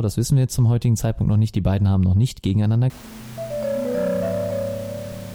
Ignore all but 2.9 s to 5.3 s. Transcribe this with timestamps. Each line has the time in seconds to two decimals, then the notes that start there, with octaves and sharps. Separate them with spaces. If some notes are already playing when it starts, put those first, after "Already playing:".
Already playing: B3
3.00 A3
3.19 B2
3.38 B2 E5
3.50 D5
3.57 A3
3.63 C#5
3.75 B3
3.85 B4
3.94 F#3 D5
4.03 C#5
4.12 G#2
4.22 E5
4.31 F#3 D5
4.42 E5
4.50 A3 C#5
4.69 A3
4.88 C#3 D5
5.06 F#3